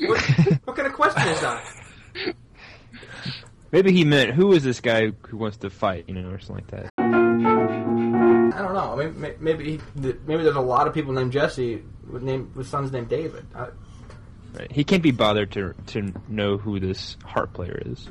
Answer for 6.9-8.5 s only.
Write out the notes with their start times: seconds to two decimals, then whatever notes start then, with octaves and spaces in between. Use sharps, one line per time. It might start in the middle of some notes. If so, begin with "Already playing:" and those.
6.98 A#2 F#4
7.13 F4
7.26 A#2
7.44 A4
7.56 A2 F#4
7.85 A#2
8.13 A#2 F#4
8.21 F4
8.29 F#4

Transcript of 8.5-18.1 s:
I don't know. Maybe maybe maybe, he, maybe there's a lot of people named Jesse with name with sons named David. I, Right. He can't be bothered to to know who this harp player is.